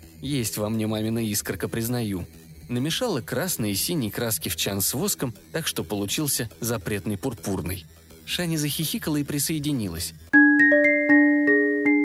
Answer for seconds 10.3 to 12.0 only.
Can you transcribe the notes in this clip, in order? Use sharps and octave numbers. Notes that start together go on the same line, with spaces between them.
D4 G#6
A#6
D5
C7
D4 A#6
G#4 A#6
D4 C7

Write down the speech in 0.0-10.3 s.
есть во мне мамина искорка, признаю. Намешала красные и синие краски в чан с воском, так что получился запретный пурпурный. Шани захихикала и присоединилась.